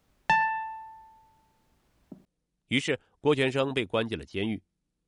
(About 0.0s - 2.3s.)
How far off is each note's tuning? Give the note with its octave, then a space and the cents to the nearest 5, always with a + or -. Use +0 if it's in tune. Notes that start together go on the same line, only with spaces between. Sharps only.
A5 +10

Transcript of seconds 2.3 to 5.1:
于是，郭全生被关进了监狱。